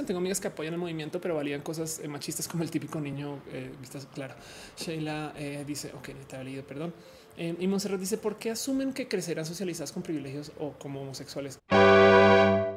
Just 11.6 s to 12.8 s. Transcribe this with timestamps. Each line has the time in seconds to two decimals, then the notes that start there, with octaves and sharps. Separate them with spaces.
11.72 G2 G4 B4 C#5 E5 G5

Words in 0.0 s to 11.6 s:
Tengo amigas que apoyan el movimiento, pero valían cosas eh, machistas como el típico niño. vistas claro. Sheila dice: Ok, te leído, perdón. y Monserrat dice: ¿Por qué asumen que crecerán socializadas con privilegios o como homosexuales?